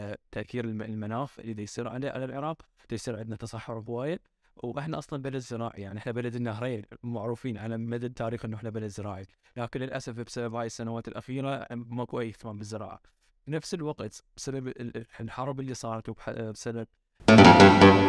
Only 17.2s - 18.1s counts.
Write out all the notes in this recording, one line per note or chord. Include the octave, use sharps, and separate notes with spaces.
A2
G2
F2
G2
G2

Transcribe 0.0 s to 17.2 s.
تأثير الم- المناخ اللي يصير على على العراق. يصير عندنا تصحر هوايه وإحنا أصلا بلد زراعي يعني إحنا بلد النهرين معروفين على مدى التاريخ إنه إحنا بلد زراعي. لكن للأسف بسبب هاي السنوات الأخيرة ماكو أي اهتمام بالزراعة. نفس الوقت بسبب ال- ال- الحرب اللي صارت وبسبب